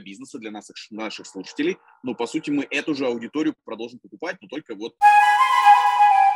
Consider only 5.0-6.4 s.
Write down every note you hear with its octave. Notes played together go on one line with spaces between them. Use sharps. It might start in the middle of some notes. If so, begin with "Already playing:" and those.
G#5
B5
C6
B5
G#5
B5
B5
G#5
G5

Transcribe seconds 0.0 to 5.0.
бизнеса, для наших, наших слушателей, ну, по сути, мы эту же аудиторию продолжим покупать, но только вот